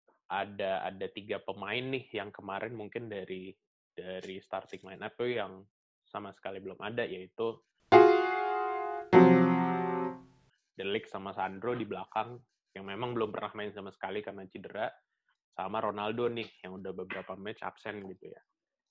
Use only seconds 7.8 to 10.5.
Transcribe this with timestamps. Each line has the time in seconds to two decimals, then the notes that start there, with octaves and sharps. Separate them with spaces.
7.92 F4 F#4 G#4
9.13 C3 F3 F#3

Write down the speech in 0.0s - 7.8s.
ada ada tiga pemain nih yang kemarin mungkin dari dari starting line up yang sama sekali belum ada yaitu